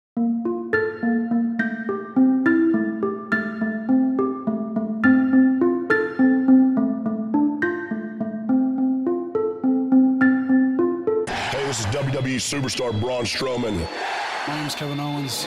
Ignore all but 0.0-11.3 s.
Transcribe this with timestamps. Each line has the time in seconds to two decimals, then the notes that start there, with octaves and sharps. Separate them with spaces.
0.17 A#3
0.45 F4
0.73 A4 F6 A6
1.03 A#3
1.31 A#3
1.59 A3 G6 A#6
1.89 G4
2.16 C4
2.46 E4 F6 A6
2.74 A3
3.03 G4
3.32 A3 F6 A6
3.61 A3
3.89 C4
4.19 G4
4.47 A3
4.76 A3
5.04 C4 F6 A6
5.33 C4
5.61 F4
5.90 A4 F6 A6
6.19 C4
6.48 C4
6.77 A3
7.06 A3
7.34 D4
7.62 F4 G6 A#6
7.91 A3
8.21 A3
8.49 C4
8.78 C4
9.07 F4
9.35 A4
9.64 C4
9.92 C4
10.21 C4 F6 A6
10.49 C4
10.79 F4
11.07 A4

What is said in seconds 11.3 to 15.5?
Hey, this is WWE superstar Braun Strowman. My name's Kevin Owens.